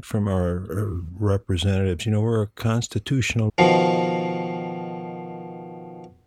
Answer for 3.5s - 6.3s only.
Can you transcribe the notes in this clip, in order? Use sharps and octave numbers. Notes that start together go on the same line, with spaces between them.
B2 D#3 F3